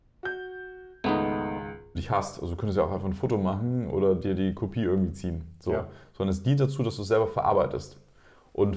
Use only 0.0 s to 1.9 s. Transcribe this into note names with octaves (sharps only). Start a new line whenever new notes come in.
F#4 G6
C#2 G#2 D#3 A3 B3 D#4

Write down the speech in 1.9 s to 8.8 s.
dich hast. Also du könntest ja auch einfach ein Foto machen oder dir die Kopie irgendwie ziehen. So. Ja. Sondern es dient dazu, dass du es selber verarbeitest. Und